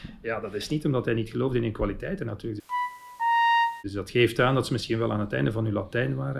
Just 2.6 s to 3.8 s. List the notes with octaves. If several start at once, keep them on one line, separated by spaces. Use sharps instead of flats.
B5
A#5